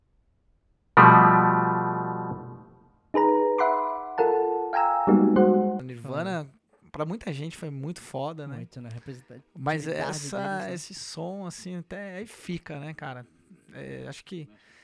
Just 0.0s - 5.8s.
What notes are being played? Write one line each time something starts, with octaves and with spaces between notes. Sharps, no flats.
B2 F3 G3 A3
D#4 G#4 B4 A#5
E5 F#5 B5 C6 D6
F4 A4 A#4 F#5 A5
F5 G5 G#5 A#5 E6
G3 G#3 A#3 B3 D#4 F#4
G#3 F#4 C5 F#5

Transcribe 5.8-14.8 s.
Nirvana, uhum. para muita gente, foi muito foda, né? Muito, né? Mas essa, deles, né? esse som, assim, até aí fica, né, cara? É, acho que